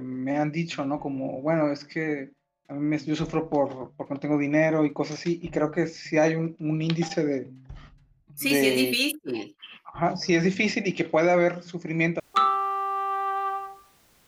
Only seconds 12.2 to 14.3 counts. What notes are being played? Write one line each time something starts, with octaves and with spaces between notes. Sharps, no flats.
G4 D6 E6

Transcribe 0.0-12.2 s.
me han dicho, ¿no? Como, bueno, es que a mí me, yo sufro por, porque no tengo dinero y cosas así, y creo que sí hay un, índice de... Sí, sí es difícil. Ajá, sí es difícil y que puede haber sufrimiento